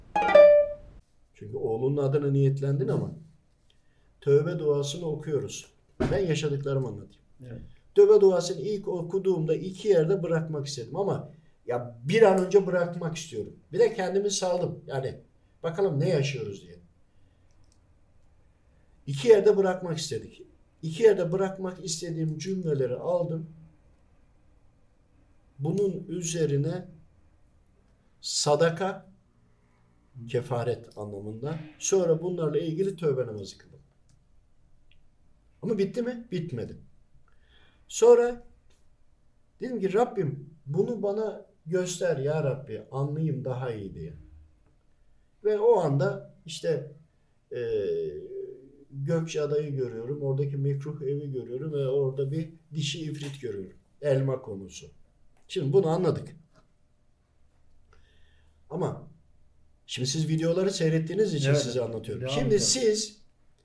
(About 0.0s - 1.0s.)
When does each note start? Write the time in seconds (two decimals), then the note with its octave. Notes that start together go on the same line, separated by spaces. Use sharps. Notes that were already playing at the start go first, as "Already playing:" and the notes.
0.16 G#5
0.22 A#4
0.28 G4
0.35 D5